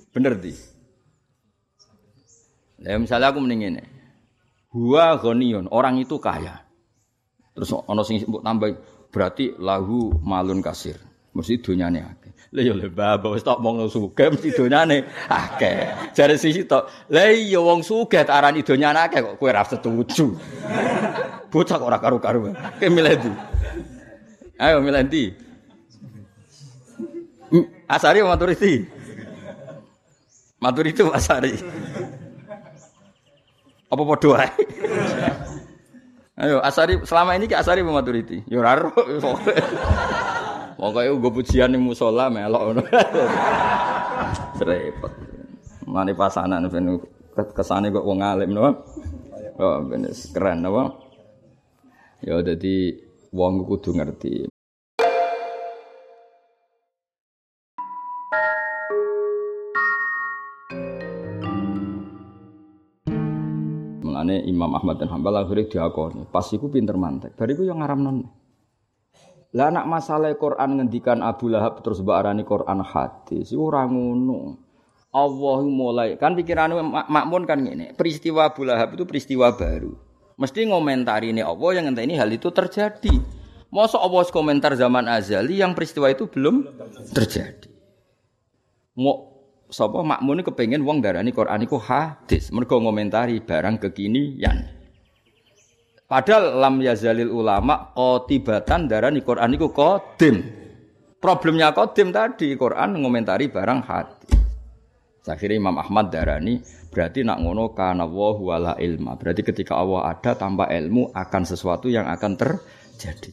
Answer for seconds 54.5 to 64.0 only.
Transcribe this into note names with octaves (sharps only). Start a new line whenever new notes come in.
A#4 C5 F5
B5
D#5 A5 F6 G#6 A#6
G#4
C#6 D#6 F6 A#6
A#1 C4 G4 C#5
D#4 A#4
G#2
F#2 A#2 G3 D4 E4
E6
D#3 A3